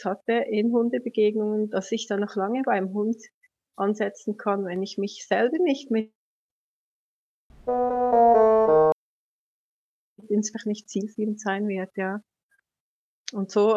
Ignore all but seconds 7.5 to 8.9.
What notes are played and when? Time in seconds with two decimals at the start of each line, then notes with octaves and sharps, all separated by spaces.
7.68 B3
7.90 B3
8.12 A#3
8.34 A3
8.68 D#3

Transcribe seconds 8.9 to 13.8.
einfach nicht zielführend sein wird, ja. Und so